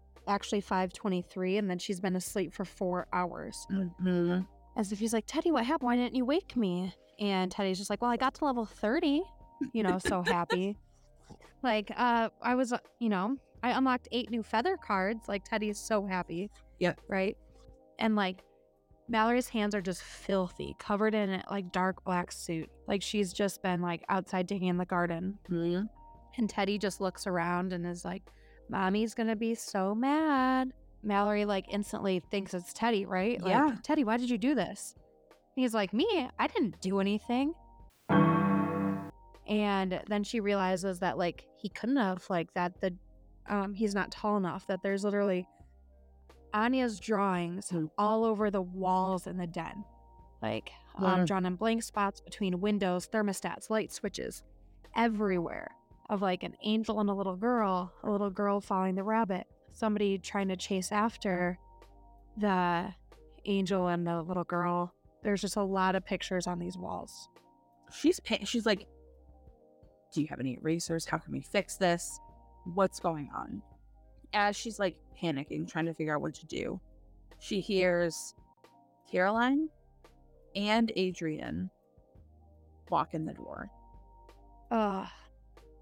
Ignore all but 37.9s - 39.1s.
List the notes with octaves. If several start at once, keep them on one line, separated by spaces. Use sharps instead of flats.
G2 D3 E3 E4 C#6 G6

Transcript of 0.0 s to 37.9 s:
actually 523. And then she's been asleep for four hours. Mm-hmm. As if he's like, Teddy, what happened? Why didn't you wake me? And Teddy's just like, well, I got to level 30, you know, so happy. like, uh, I was, you know, I unlocked eight new feather cards. Like, Teddy is so happy. yeah Right. And like, Mallory's hands are just filthy, covered in like dark black suit. Like she's just been like outside digging in the garden. Mm-hmm. And Teddy just looks around and is like, Mommy's gonna be so mad. Mallory like instantly thinks it's Teddy, right? Like, Yeah. Teddy, why did you do this? He's like, Me, I didn't do anything.